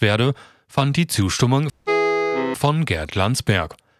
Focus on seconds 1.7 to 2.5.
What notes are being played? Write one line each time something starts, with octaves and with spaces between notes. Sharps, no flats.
E3 G#4
C3